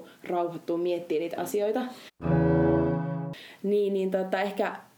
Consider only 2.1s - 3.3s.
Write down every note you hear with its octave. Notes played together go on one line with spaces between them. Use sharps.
E2 C#3 E3